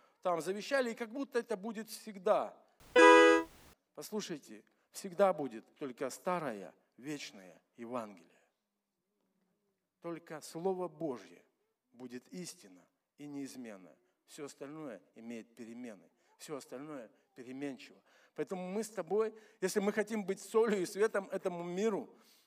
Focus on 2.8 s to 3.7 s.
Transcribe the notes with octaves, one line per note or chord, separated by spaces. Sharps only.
E4 G#4 B4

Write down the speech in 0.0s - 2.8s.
там завещали, и как будто это будет всегда.